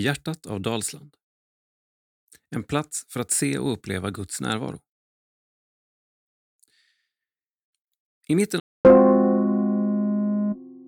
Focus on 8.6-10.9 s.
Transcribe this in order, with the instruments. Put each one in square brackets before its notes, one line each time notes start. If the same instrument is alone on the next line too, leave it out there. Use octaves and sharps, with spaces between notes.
[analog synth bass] G#3 [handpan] C4 F4 F#4 [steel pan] C5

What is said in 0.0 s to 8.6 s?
hjärtat av Dalsland. En plats för att se och uppleva Guds närvaro. I mitten